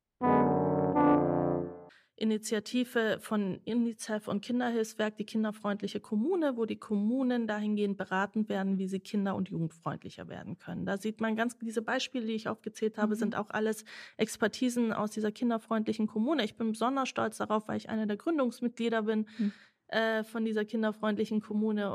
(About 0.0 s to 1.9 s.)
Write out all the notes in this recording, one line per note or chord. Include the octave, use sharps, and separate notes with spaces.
F#2 D3 G#3 B3
F2 D3 B3 D4